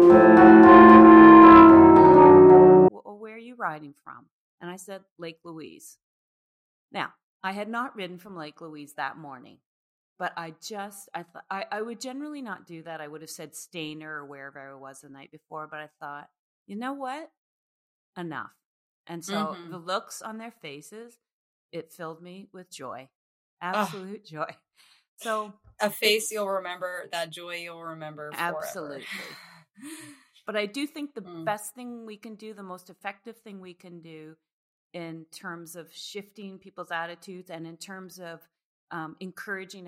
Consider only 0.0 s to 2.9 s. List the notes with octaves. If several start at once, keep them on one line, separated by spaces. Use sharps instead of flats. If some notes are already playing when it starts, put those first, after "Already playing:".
Already playing: F3 G4
A2
A2 F#4
A2 F4
A2 F4
D#3
F#2 E4
F#2 D#4
D#3 D#4
D4
D#4
F#2
F#3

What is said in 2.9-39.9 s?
Well, where are you riding from? And I said, Lake Louise. Now, I had not ridden from Lake Louise that morning, but I just, I thought, I, I would generally not do that. I would have said Stayner or wherever I was the night before, but I thought, you know what? Enough. And so Mhm. the looks on their faces, it filled me with joy, absolute joy. So, A face you'll remember, that joy you'll remember. forever. Absolutely. but I do think the Mm. best thing we can do, the most effective thing we can do in terms of shifting people's attitudes and in terms of um, encouraging